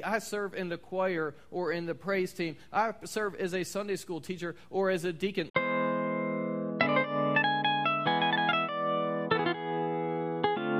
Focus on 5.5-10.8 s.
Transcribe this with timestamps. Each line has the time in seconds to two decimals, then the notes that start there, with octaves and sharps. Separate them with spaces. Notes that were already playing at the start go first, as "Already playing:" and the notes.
5.56 E3 G#3 B3 C5
6.81 D3 G#3 B3 E5
6.89 D5
6.96 C5
7.04 D5
7.36 A5
7.44 G#5
7.65 G#5
7.86 E5
8.06 E3 G#3 B3 G#5
8.22 G#5
8.33 A5
8.38 G#5
8.49 F5
8.53 E5
8.69 D5
9.31 E3 A4
9.35 B3 G#4
9.46 F4
9.54 G#4
10.44 G#4
10.56 D3 A3 C4 F4